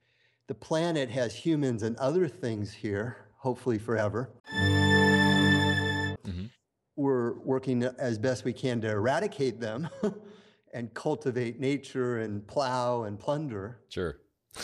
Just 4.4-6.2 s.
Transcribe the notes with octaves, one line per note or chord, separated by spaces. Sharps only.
G2 D3 A4 A6